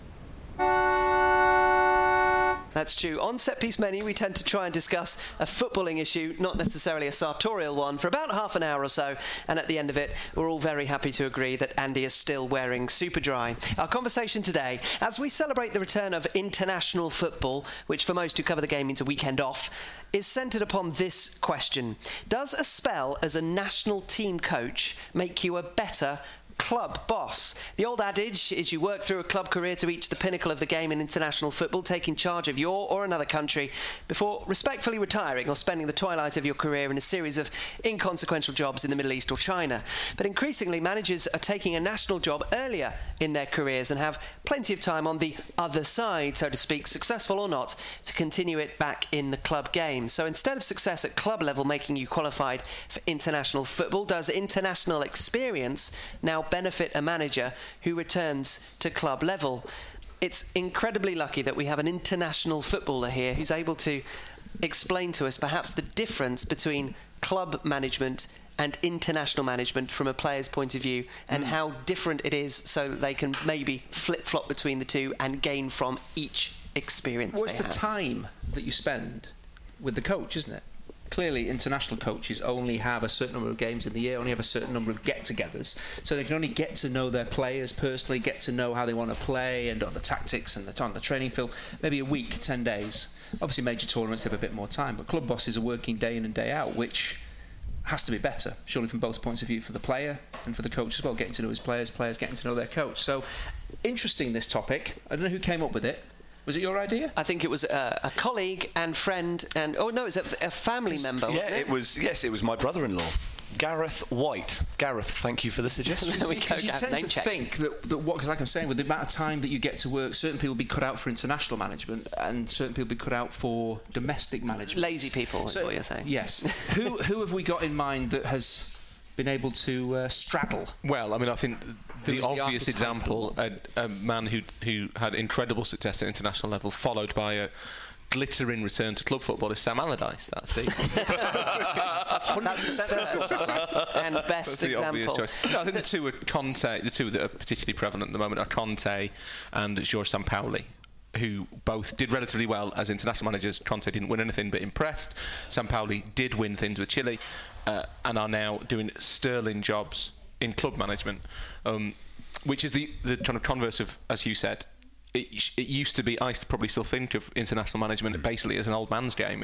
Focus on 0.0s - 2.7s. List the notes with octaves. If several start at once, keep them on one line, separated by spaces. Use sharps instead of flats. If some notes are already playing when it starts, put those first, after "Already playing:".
D4 F#4 F#5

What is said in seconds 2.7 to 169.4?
That's true. On set piece menu, we tend to try and discuss a footballing issue, not necessarily a sartorial one, for about half an hour or so. And at the end of it, we're all very happy to agree that Andy is still wearing super dry. Our conversation today, as we celebrate the return of international football, which for most who cover the game means a weekend off, is centred upon this question. Does a spell as a national team coach make you a better club boss. The old adage is you work through a club career to reach the pinnacle of the game in international football, taking charge of your or another country before respectfully retiring or spending the twilight of your career in a series of inconsequential jobs in the Middle East or China. But increasingly, managers are taking a national job earlier in their careers and have plenty of time on the other side, so to speak, successful or not, to continue it back in the club game. So instead of success at club level making you qualified for international football, does international experience now benefit a manager who returns to club level? It's incredibly lucky that we have an international footballer here who's able to explain to us perhaps the difference between club management and international management from a player's point of view and hmm. how different it is so that they can maybe flip flop between the two and gain from each experience. What's the have. time that you spend with the coach, isn't it? Clearly, international coaches only have a certain number of games in the year, only have a certain number of get-togethers, so they can only get to know their players personally, get to know how they want to play, and on the tactics and the, on the training field. Maybe a week, ten days. Obviously, major tournaments have a bit more time, but club bosses are working day in and day out, which has to be better, surely from both points of view, for the player and for the coach as well, getting to know his players, players getting to know their coach. So, interesting this topic. I don't know who came up with it. Was it your idea? I think it was a, a colleague and friend and oh no, it's a, a family member. Yeah, wasn't it was. Yes, it was my brother-in-law, Gareth White. Gareth, thank you for the suggestion. There we go. You Gav, tend name to check. think that, that what, because like I'm saying, with the amount of time that you get to work, certain people be cut out for international management, and certain people be cut out for domestic management. Lazy people is what you're saying. Yes. who who have we got in mind that has been able to uh, straddle? Well, I mean, I think the is the obvious archetypal example, a, a man who who had incredible success at international level, followed by a glittering return to club football, is Sam Allardyce. That's the That's the first and best That's the obvious example. choice. No, I think the two are Conte. The two that are particularly prevalent at the moment are Conte and George Sampaoli. Who both did relatively well as international managers. Conte didn't win anything but impressed. Sampaoli did win things with Chile uh, and are now doing sterling jobs in club management, um, which is the, the kind of converse of, as you said, it, it used to be. I probably still think of international management basically as an old man's game.